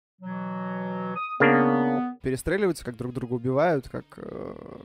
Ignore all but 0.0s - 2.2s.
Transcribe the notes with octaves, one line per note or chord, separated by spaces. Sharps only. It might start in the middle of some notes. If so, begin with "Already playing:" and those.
B2 E3 F#3
D#6
C#3 A#3 B3 D4